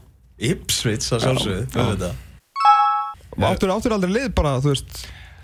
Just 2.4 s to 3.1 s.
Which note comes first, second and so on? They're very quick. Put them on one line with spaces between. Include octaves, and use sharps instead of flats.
C#6 E6 G#5